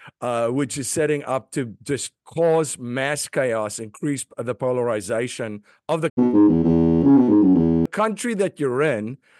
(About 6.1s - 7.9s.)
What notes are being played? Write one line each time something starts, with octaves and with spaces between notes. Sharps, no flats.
B2
G#2
E2
E2
C#3
B2
G#2
F#2
E2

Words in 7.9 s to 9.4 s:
country that you're in.